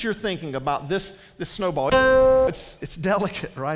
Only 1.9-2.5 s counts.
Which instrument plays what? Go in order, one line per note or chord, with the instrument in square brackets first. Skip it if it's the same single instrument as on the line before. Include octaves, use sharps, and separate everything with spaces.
[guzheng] C4